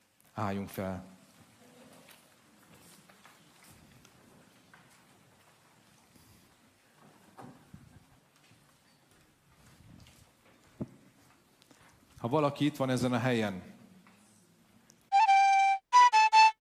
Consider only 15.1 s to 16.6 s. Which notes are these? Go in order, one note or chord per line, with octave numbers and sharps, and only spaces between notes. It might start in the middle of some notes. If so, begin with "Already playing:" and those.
G5
A5
G5
B5
A5
A5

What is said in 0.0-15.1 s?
álljunk fel. Ha valaki itt van ezen a helyen,